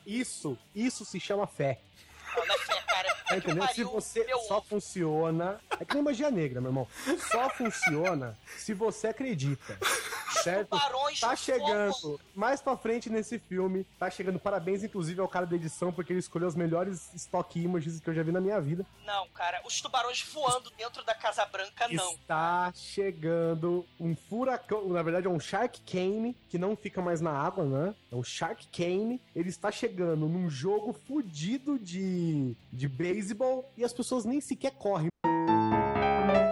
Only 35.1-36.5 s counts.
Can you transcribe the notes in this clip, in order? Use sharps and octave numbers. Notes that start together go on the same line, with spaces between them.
E3 A#5
A2 A5
C#2 A5
C#2
G5
G3
D5
E5